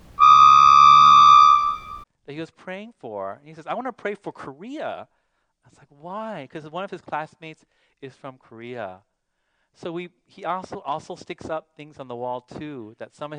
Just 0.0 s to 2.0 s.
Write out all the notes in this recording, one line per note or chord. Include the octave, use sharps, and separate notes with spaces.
D6 D#6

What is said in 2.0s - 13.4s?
that he was praying for. And he says, I want to pray for Korea. I was like, why? Because one of his classmates is from Korea. So we, he also, also sticks up things on the wall too, that some of